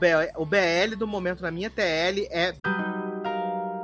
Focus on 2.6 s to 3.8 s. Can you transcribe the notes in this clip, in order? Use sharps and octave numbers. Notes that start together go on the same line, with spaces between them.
F#3 G3 B4 D#6 G6
D#4
A#4 F5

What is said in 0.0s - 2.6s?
B- O BL do momento na minha TL é